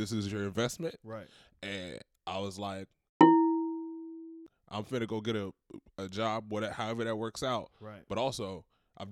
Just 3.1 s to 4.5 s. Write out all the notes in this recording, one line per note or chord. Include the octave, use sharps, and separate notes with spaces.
E4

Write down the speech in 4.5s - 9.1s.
"I'm finna go get a a job, whatever, however that works out." Right. But also, I've